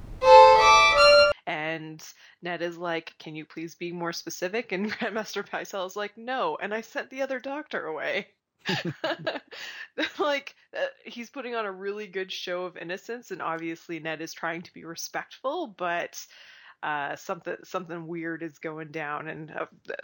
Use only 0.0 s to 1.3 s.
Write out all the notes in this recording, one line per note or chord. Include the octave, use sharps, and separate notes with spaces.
A4 C5
E5 D6
D5 F6